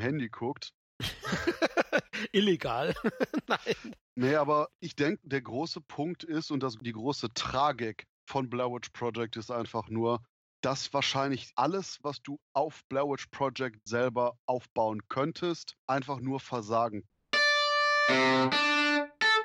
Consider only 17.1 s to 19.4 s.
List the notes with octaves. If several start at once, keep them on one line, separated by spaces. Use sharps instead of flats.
D5
C3
D4
A4